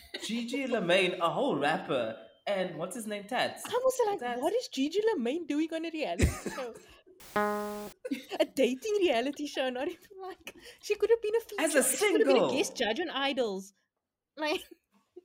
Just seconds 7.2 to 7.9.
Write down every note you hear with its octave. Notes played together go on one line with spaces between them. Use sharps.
G#3